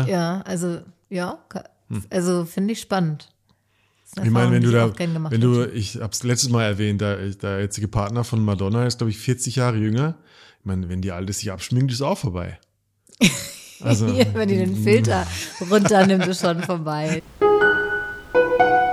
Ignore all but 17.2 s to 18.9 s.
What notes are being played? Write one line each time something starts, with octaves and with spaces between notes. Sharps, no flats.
G#4
F#6
B4
F#5